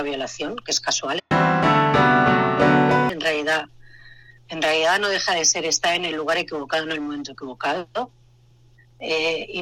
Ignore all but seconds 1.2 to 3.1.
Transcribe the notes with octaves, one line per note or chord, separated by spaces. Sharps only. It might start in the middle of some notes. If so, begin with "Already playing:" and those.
E3 G3 C4 F#4
D3 A3 E4 A4
C3 G3 B3 D4 F#4
C3 F#3 A3
D3 F#3 B3 D4
B3 F#4 B4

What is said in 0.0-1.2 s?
violación, que es casual,